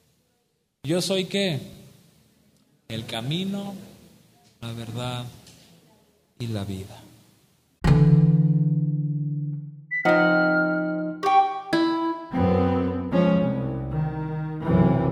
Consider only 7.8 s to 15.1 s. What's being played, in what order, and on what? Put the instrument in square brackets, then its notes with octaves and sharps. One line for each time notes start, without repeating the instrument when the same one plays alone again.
[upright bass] D3 E3
[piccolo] B6
[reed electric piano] F3 D#4 D#5 [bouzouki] C4 F#5 [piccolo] F6
[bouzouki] G4 G5 [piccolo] C#6
[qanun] E4
[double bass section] F#2 B3 C4
F3 G#3 C#4
C2
D#3
B1 F#2 C3 E3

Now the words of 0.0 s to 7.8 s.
Yo soy qué? El camino, la verdad y la vida.